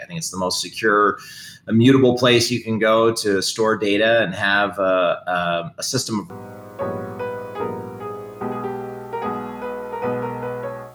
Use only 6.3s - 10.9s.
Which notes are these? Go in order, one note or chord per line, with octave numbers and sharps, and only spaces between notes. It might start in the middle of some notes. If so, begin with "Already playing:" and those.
Already playing: A#1 G#2 G3 B3
A#1 G#2 G3 B3 C#5
B4
G#4
A#1 G#2 G3 B3 A#4
G#4
B1 B2 G#3 B3 G4
G#4
G4
A#4
B1 B2 G#3 B3 G#4
B4
A#4
B1 B2 G#3 B3 B4
A#4
B4
C#5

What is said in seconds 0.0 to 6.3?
I think it's the most secure immutable place you can go to store data and have a, a, a system of